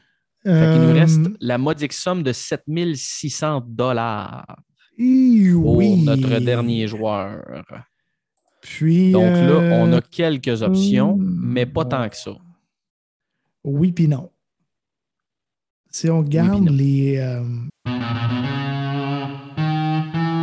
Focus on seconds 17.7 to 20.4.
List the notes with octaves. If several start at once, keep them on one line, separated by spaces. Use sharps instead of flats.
B2
A#2
A#2
B2
C#3
D#3
E3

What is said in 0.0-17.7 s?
il nous reste la modique somme de 7600 dollars pour notre dernier joueur. Puis, Donc là, on a quelques options, mais pas tant que ça. Oui, puis non. Si on garde les,